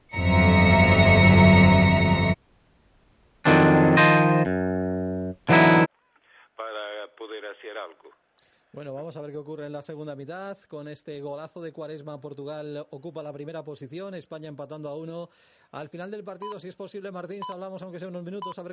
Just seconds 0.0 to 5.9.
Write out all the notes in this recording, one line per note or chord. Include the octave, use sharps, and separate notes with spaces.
G1 F2 F#3 E5 A#5 C#7
F2 B2 D#3 F#3 C4 D4
D#3 F3 C5 D#5
F#2
D3 E3 F#3 B3 D#4 E4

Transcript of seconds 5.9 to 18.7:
para poder hacer algo. Bueno, vamos a ver qué ocurre en la segunda mitad. Con este golazo de Cuaresma, Portugal ocupa la primera posición, España empatando a uno. Al final del partido, si es posible, Martín, hablamos aunque sea unos minutos, a ver